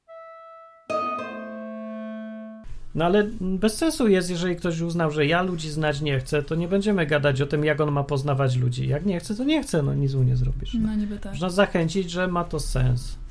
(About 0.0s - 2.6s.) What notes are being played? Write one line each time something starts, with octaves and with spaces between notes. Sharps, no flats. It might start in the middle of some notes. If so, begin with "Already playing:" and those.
E5
B3 D#5
A3 C5